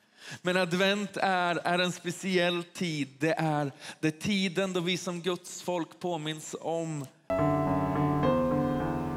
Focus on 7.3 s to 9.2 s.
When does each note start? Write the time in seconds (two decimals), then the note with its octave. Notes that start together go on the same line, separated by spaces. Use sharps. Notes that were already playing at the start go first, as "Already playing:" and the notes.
Already playing: F#2 E5
7.38 D3
7.67 F#2
7.95 D3
8.23 E2 C5
8.51 D3
8.80 E2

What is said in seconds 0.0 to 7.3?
Men advent är, är en speciell tid. Det är, det är tiden då vi som Guds folk påminns om